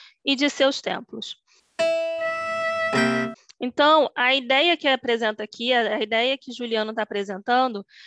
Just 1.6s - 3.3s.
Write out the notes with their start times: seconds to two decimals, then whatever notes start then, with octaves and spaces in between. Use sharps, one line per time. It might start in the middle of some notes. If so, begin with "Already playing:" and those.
1.79 E4
2.23 E5
2.93 C2 A#3 G5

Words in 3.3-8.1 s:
Então, a ideia que apresenta aqui, a ideia que Juliano está apresentando,